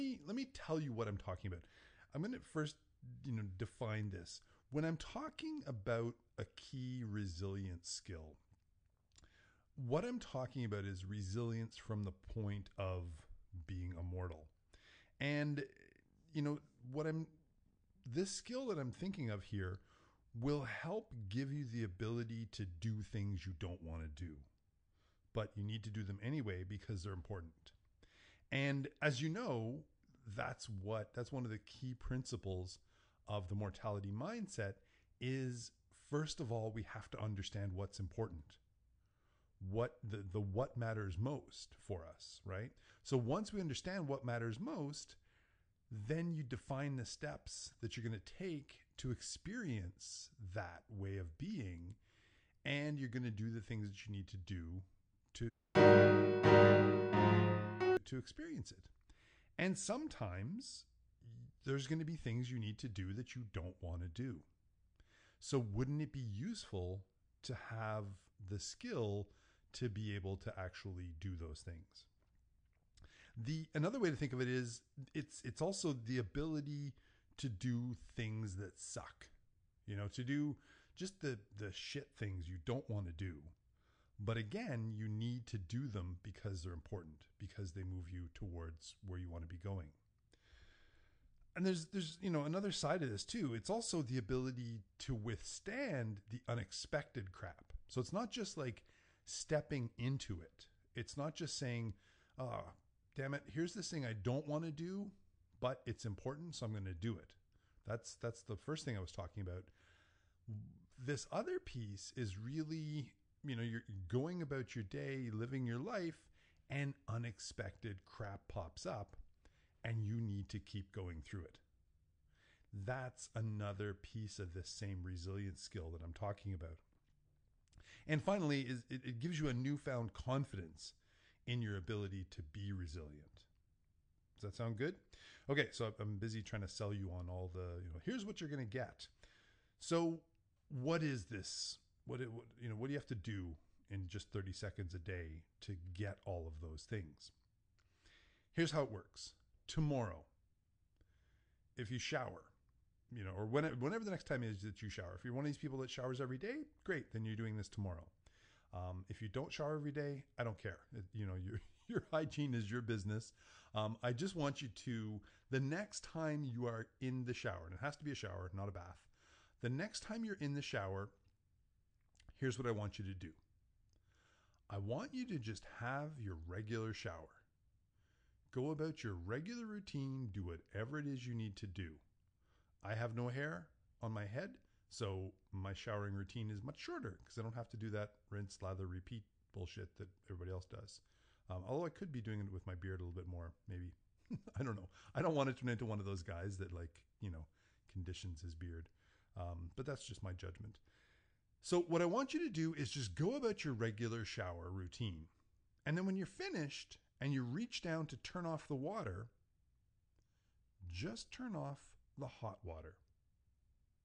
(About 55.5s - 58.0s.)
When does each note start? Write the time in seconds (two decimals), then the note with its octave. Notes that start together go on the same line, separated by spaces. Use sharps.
55.75 G#2 D#3 G3 F#4
56.43 G#2 D#3 G3 F#4
57.13 G#2 F3
57.80 F#4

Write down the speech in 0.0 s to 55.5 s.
me let me tell you what I'm talking about. I'm going to first, you know, define this. When I'm talking about a key resilience skill, what I'm talking about is resilience from the point of being immortal. And you know, what I'm this skill that I'm thinking of here will help give you the ability to do things you don't want to do, but you need to do them anyway because they're important. And as you know, that's what that's one of the key principles of the mortality mindset is first of all we have to understand what's important. What the, the what matters most for us right? So once we understand what matters most then you define the steps that you're going to take to experience that way of being and you're going to do the things that you need to do to